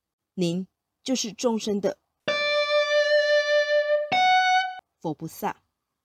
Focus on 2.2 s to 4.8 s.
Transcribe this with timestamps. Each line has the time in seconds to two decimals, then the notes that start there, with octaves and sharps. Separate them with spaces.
2.28 D5
4.13 F#5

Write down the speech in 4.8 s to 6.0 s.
佛菩萨。